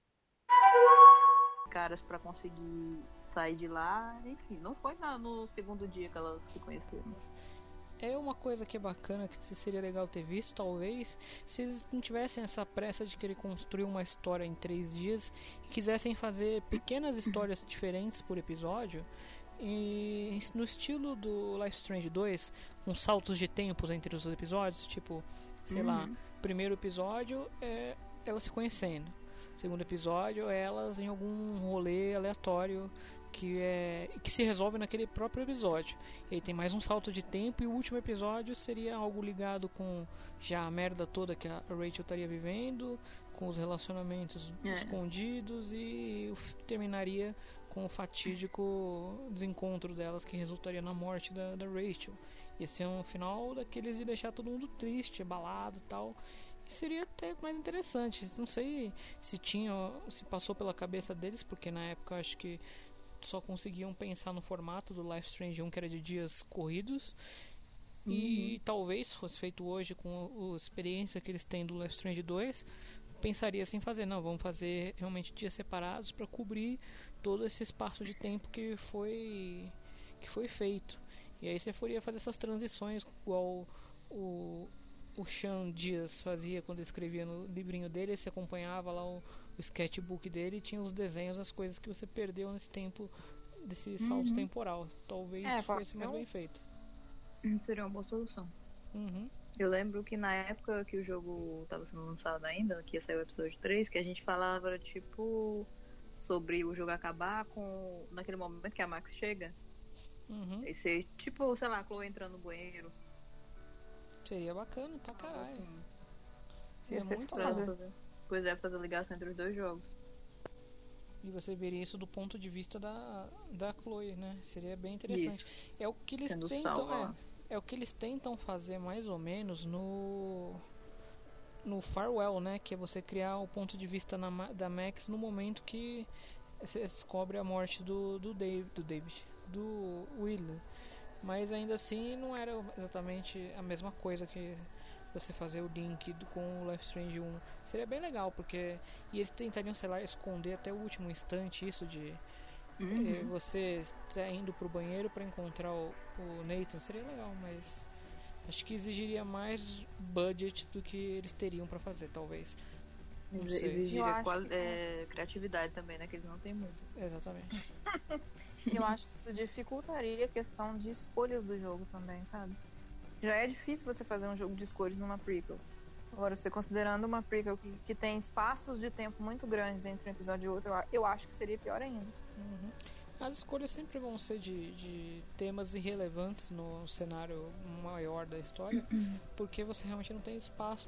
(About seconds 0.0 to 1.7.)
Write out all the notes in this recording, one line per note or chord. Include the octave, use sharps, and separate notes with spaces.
B5
G5
B4
C#6